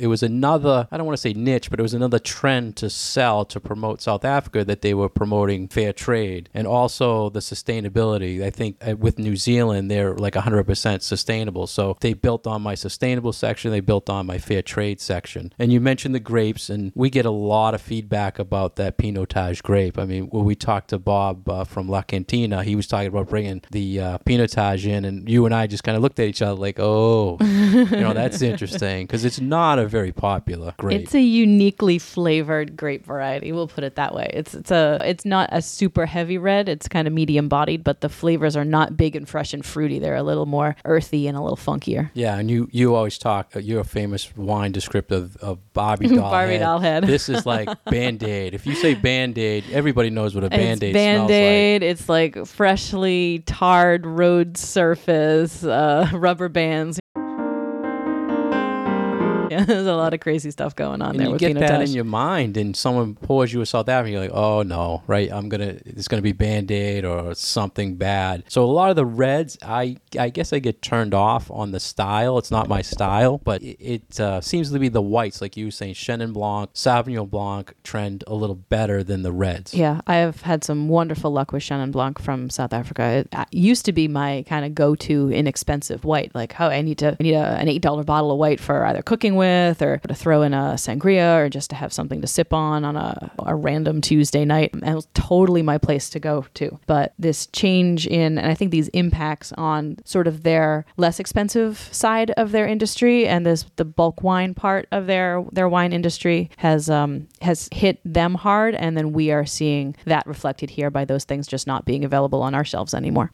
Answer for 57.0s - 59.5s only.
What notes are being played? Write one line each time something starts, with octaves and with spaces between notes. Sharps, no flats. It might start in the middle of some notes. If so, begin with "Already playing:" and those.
C4 D#4
A#3 D4
C4 D#4
C4 D#4
A#3 D4
G#3 C4
G3 A#3
G3
F3 G#3